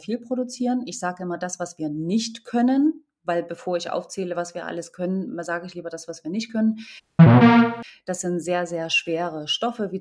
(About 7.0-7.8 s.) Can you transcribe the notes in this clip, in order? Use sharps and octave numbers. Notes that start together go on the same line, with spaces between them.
E3
A#2
B2
A#3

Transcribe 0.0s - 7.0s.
viel produzieren. Ich sage immer, das, was wir nicht können, weil bevor ich aufzähle, was wir alles können, sage ich lieber das, was wir nicht können.